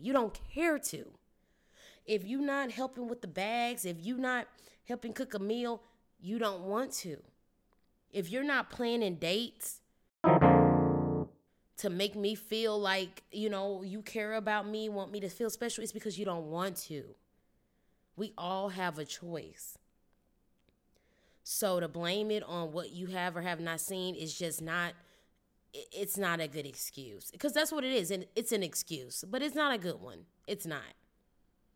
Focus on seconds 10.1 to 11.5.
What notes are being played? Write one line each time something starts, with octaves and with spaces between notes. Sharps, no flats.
D#3 F3 F#3 D#4 E4
F2 D3 F3 G#3 A#3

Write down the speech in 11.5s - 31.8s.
to make me feel like, you know, you care about me, want me to feel special, it's because you don't want to. We all have a choice. So to blame it on what you have or have not seen is just not it's not a good excuse because that's what it is and it's an excuse but it's not a good one it's not